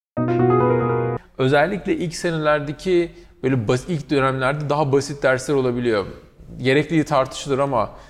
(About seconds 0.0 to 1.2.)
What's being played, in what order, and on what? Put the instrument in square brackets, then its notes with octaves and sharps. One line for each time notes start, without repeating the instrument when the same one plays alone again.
[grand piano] B2 [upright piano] D#4
[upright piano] F4
[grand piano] B2 [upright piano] F#4
[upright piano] G#4
[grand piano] B2 [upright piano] B4
[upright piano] A#4
[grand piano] B2 [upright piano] G#4
[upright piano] A#4